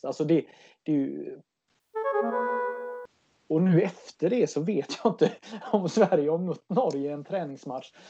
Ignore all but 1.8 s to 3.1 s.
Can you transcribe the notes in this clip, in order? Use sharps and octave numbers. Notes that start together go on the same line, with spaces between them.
A4
C#5
G#4
A#3
B4